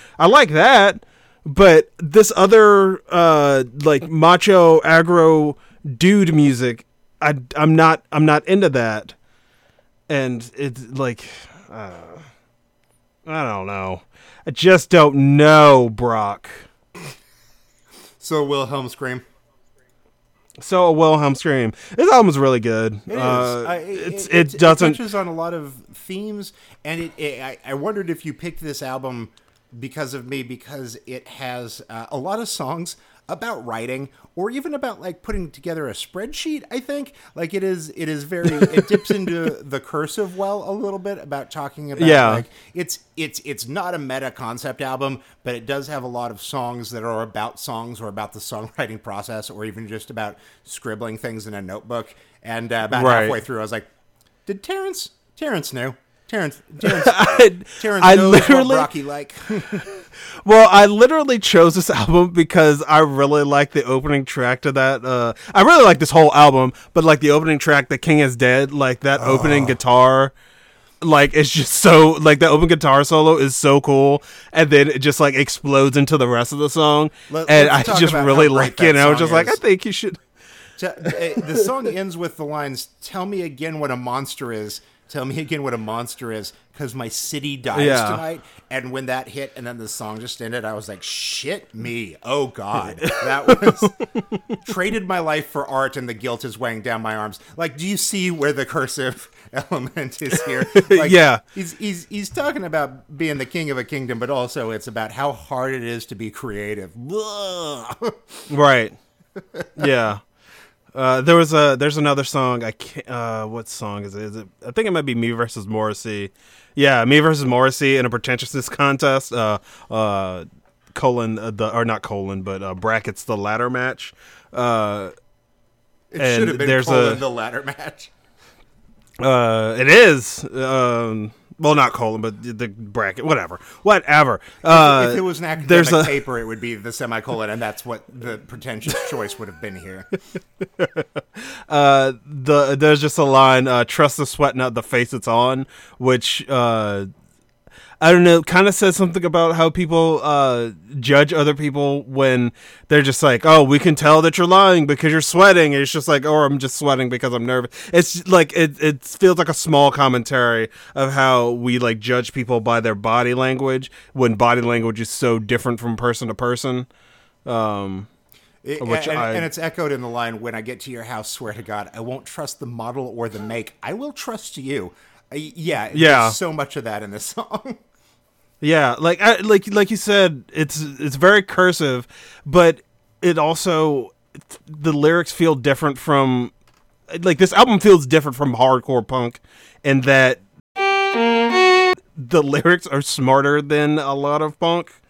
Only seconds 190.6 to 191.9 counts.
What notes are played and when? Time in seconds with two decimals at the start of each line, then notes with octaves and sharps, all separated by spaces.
190.78 G4
191.16 A#3
191.52 F#4